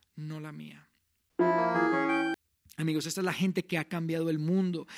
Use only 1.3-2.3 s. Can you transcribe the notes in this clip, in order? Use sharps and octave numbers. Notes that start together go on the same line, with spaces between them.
F3 E4
A#3
E3 G#4
E3 C#4
G5